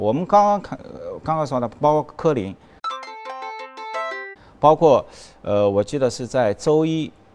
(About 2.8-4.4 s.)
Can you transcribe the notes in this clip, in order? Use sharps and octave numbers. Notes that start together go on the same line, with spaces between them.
E6
C4 D6
C6
A4
C4 G5
A4
C4
A4
C4 E5
G4